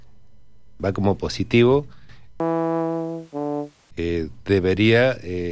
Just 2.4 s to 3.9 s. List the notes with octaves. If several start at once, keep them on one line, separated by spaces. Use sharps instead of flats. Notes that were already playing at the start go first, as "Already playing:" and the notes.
Already playing: E3
D3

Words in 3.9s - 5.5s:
debería